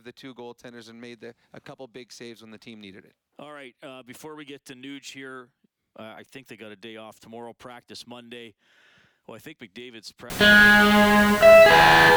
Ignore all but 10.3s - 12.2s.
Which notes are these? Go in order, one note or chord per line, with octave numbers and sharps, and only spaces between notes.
G#3
E5
G#4 B4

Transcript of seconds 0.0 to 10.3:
of the two goaltenders and made the, a couple big saves when the team needed it. All right. Uh, before we get to Nuge here, Uh, I think they got a day off tomorrow. Practice Monday. Well, I think McDavid's pre-